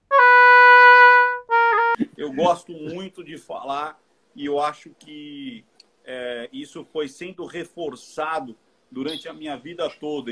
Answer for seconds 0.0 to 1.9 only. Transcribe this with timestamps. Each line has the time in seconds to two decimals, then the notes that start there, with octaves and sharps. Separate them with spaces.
0.12 C#5
0.19 B4
1.51 A#4
1.72 G#4
1.78 A#4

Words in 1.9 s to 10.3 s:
eu gosto muito de falar e eu acho que é, isso foi sendo reforçado durante a minha vida toda.